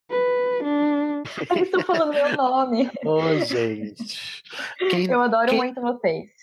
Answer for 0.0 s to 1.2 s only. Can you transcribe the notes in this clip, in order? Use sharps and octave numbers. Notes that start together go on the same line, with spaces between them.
B4
D4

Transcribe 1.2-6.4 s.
Eles estão falando meu nome. Ô, gente. Quem, Eu adoro quem- muito vocês.